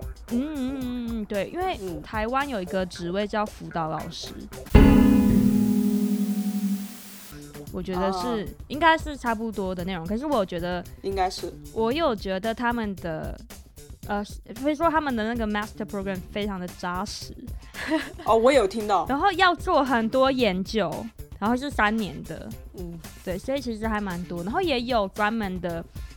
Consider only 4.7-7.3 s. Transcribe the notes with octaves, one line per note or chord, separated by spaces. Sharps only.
G3 G#3 B3 C#4 G#4
G3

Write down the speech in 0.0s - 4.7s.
嗯嗯嗯嗯，对，因为台湾有一个职位叫辅导老师。